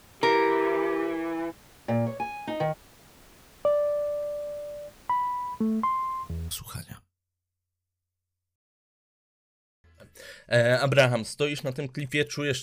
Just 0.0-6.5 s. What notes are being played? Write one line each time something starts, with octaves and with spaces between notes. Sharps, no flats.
E3 G4 A#4
A#2
C#5
G#5
D#4
D#3
D5
B5
A3
C6
E2